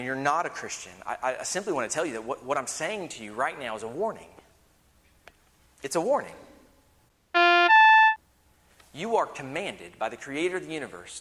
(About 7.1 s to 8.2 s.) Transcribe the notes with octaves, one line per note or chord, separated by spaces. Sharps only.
F4
A5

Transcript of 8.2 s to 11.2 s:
You are commanded by the Creator of the universe